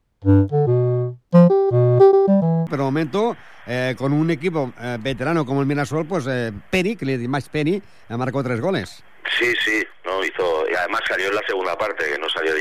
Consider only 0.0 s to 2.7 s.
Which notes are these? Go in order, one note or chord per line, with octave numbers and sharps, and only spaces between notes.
G2
D3
B2
F3
G4
B2
G4
G4
G3
E3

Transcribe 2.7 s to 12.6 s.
Pero de momento, eh, con un equipo eh, veterano como el Mirasol, pues eh, Peri, que le di más Peri, eh, marcó tres goles. Sí, sí, no hizo y además salió en la segunda parte que no salió de